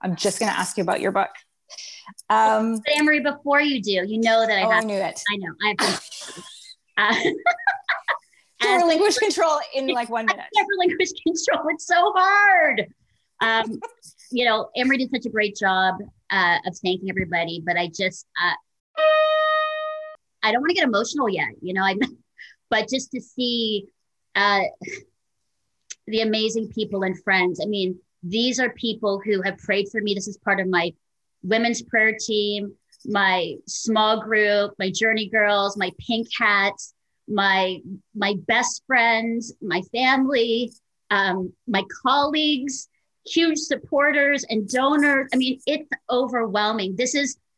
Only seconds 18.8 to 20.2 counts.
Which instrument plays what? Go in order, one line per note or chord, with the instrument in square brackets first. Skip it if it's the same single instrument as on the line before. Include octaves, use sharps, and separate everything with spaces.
[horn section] D#5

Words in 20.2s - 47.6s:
I don't want to get emotional yet, you know, I'm, but just to see uh, the amazing people and friends. I mean, these are people who have prayed for me. This is part of my women's prayer team, my small group, my journey girls, my pink hats, my my best friends, my family, um, my colleagues, huge supporters and donors. I mean, it's overwhelming. This is